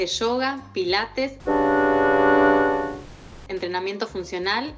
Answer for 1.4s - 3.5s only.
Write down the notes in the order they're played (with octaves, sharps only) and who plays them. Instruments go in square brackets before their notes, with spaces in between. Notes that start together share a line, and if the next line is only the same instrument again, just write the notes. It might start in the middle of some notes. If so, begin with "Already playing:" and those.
[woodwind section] G2 C#3 D4 F#4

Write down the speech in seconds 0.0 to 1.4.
de yoga, pilates,